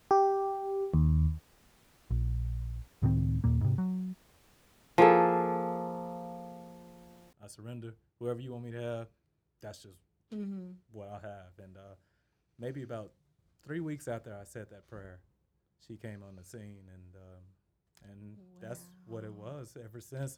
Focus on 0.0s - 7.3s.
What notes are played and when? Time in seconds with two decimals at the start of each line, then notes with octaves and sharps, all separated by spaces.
0.11 G4
0.94 D#2
2.11 A#1
3.02 C#2 A2 D#3 C4
3.44 D#2 A#2 A#3
3.61 G#2 C3
3.78 F#3
4.98 F3 A#3 G#4 A4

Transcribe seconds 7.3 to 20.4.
I surrender. Whoever you want me to have, that's just Mm-hmm. what I'll have. And uh, maybe about three weeks after I said that prayer, she came on the scene, and um, and that's what it was ever since.